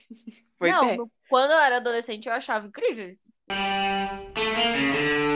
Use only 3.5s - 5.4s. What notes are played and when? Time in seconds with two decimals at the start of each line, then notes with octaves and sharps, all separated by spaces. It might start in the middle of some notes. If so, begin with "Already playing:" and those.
Already playing: G3
4.37 A3
4.56 A#3
4.75 C#3
4.93 D3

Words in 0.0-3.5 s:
Pois não, é. quando eu era adolescente eu achava incrível.